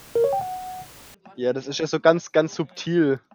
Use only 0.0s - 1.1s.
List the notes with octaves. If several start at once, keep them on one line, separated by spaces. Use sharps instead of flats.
A#4
C#5
G5
F#5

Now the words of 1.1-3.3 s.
Ja, das ist ja so ganz, ganz subtil.